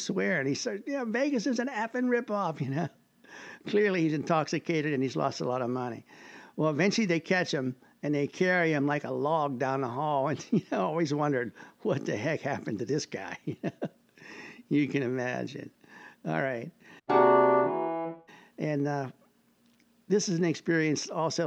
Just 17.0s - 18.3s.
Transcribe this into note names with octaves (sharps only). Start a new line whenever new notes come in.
C3 A#3 D4 F#4 G#4
E3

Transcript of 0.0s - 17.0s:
swearing. He says, "Yeah, Vegas is an effing ripoff," you know. Clearly, he's intoxicated and he's lost a lot of money. Well, eventually they catch him and they carry him like a log down the hall. And you know, I always wondered what the heck happened to this guy. you can imagine. All right,